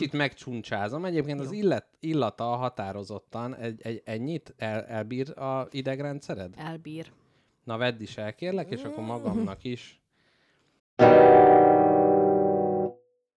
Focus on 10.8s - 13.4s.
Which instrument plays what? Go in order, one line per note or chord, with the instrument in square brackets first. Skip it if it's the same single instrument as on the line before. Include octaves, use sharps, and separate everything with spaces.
[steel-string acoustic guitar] G2 B2 D#3 F#3 G3